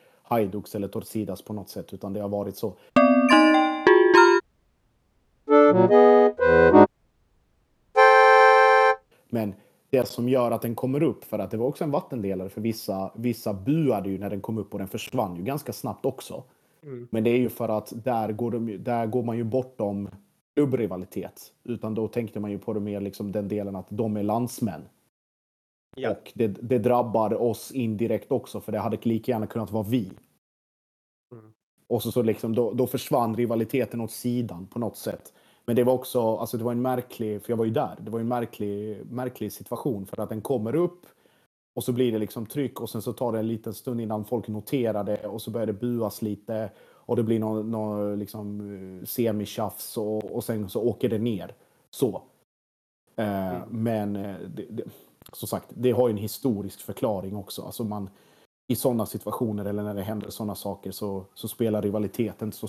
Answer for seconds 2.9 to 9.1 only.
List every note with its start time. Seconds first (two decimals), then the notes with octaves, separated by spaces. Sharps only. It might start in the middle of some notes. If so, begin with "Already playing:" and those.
2.96 B3 C4 D5
3.29 D#4 D#5 C6 A6 D7
3.54 G5
3.87 F4 F#4 G#4
4.14 F4 G4 A#5 B5 F6
5.50 D4 A4
5.70 A#2 F#3
5.90 B3 G#4 D#5
6.40 E2 B4 C5
6.72 G#2 G#3 D4 D#4 F#4
7.97 A4 C5 G5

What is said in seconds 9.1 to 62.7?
Men det som gör att den kommer upp, för att det var också en vattendelare för vissa, vissa buade ju när den kom upp och den försvann ju ganska snabbt också. Mm. Men det är ju för att där går, de, där går man ju bortom klubbrivalitet. Utan då tänkte man ju på det mer liksom den delen att de är landsmän. Ja. Och det, det, drabbar oss indirekt också, för det hade lika gärna kunnat vara vi. Mm. Och så, så liksom, då, då försvann rivaliteten åt sidan på något sätt. Men det var också, alltså det var en märklig, för jag var ju där, det var en märklig, märklig situation för att den kommer upp och så blir det liksom tryck och sen så tar det en liten stund innan folk noterar det och så börjar det buas lite och det blir någon, någon liksom eh, semitjafs och, och sen så åker det ner. Så. Eh, mm. Men eh, det, det, som sagt, det har ju en historisk förklaring också. Alltså man, I sådana situationer eller när det händer sådana saker så, så spelar rivaliteten inte så